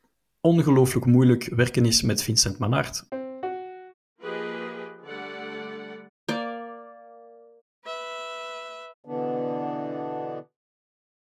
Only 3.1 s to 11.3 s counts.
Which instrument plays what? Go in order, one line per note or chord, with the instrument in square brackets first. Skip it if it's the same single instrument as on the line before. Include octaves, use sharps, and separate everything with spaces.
[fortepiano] C4
F#4
[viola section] F3 A#3 G4 G#4 B4 D#5
D3 G3 A3 D5 F#5
[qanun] A#3 D5
[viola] B4 E5
[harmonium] B2 D3 E3 B3 D4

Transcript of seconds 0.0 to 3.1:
ongelooflijk moeilijk werken is met Vincent Manhart.